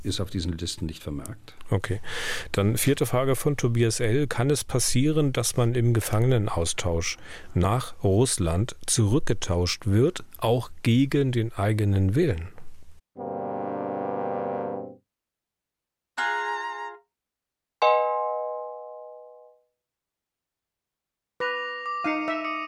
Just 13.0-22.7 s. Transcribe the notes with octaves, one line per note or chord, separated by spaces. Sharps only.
G2 B2 D3 A#3 C4
F4 G#4 A#5 F#6
B4 D#5 F#5 G#5 C6
B4 D6 A#6 F7
D6
D#4 F5 C#7 D#7
E5
D6 D#6 C#7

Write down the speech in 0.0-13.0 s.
ist auf diesen Listen nicht vermerkt. Okay. Dann vierte Frage von Tobias L. Kann es passieren, dass man im Gefangenenaustausch nach Russland zurückgetauscht wird, auch gegen den eigenen Willen?